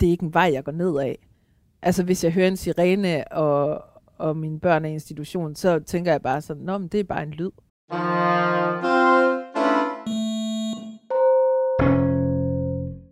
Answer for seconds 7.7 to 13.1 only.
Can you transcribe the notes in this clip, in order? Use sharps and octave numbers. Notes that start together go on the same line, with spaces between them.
D#3 F3
C4 F4 C5
A3 C#4 D4 E4 F4 B4
A3
C5 A#5
F1 C#4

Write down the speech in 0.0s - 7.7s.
det er ikke en vej, jeg går ned af. Altså hvis jeg hører en sirene, og, og mine børn er i institution, så tænker jeg bare sådan, Nå, men det er bare en lyd.